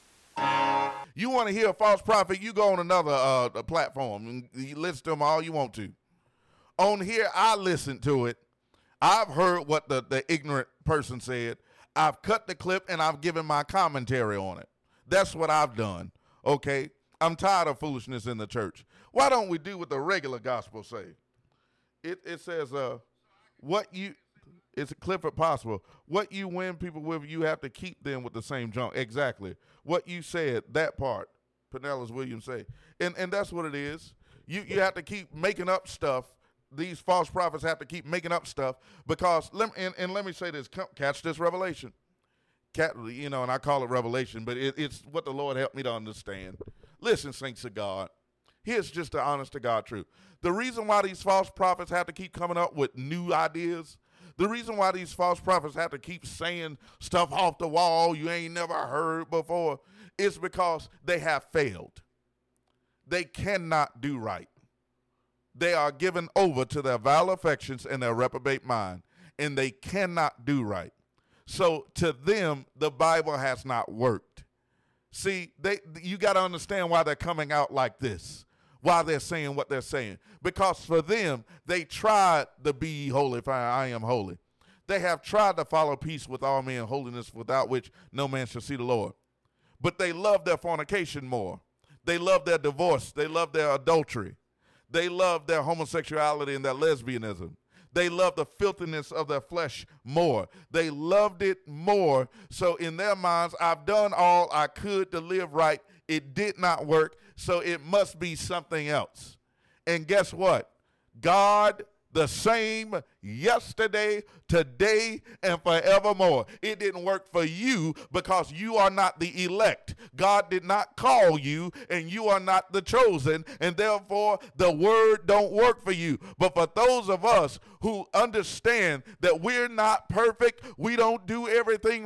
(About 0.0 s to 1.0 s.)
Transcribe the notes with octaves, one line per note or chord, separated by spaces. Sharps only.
G#2 C#3 A#5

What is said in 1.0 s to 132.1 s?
You want to hear a false prophet, you go on another uh, platform and you listen to them all you want to. On here, I listen to it I've heard what the, the ignorant person said. I've cut the clip and I've given my commentary on it. That's what I've done. Okay? I'm tired of foolishness in the church. Why don't we do what the regular gospel say? It it says uh what you it's a Clifford possible. What you win people with, you have to keep them with the same junk. Exactly. What you said, that part, Pinellas Williams say. And and that's what it is. You you have to keep making up stuff these false prophets have to keep making up stuff because let and, and let me say this catch this revelation. Cat, you know and i call it revelation but it, it's what the lord helped me to understand. Listen saints of god here's just the honest to god truth. The reason why these false prophets have to keep coming up with new ideas the reason why these false prophets have to keep saying stuff off the wall you ain't never heard before is because they have failed. They cannot do right they are given over to their vile affections and their reprobate mind, and they cannot do right. So to them, the Bible has not worked. See, they you got to understand why they're coming out like this. Why they're saying what they're saying. Because for them, they tried the be holy, for I am holy. They have tried to follow peace with all men, holiness without which no man shall see the Lord. But they love their fornication more. They love their divorce. They love their adultery. They love their homosexuality and their lesbianism. They love the filthiness of their flesh more. They loved it more. So, in their minds, I've done all I could to live right. It did not work. So, it must be something else. And guess what? God the same yesterday, today, and forevermore. It didn't work for you because you are not the elect. God did not call you and you are not the chosen, and therefore the word don't work for you. But for those of us who understand that we're not perfect, we don't do everything